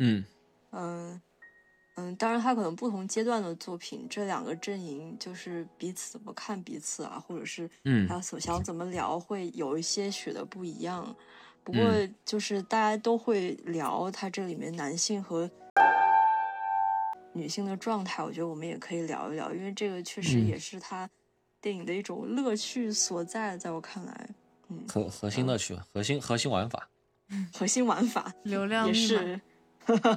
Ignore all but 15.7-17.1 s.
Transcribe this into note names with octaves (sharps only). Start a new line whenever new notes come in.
G5 A5